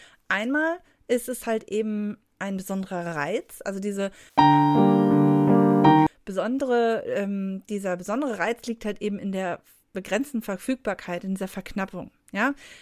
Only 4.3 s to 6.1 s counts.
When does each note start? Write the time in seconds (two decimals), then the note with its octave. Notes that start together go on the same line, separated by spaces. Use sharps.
4.38 D3 G5 A#5
4.75 G3 A#3
5.11 D3
5.47 G3 A#3
5.84 D#3 G5 A#5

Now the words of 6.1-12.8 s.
besondere, ähm, dieser besondere Reiz liegt halt eben in der begrenzten Verfügbarkeit, in dieser Verknappung. Ja,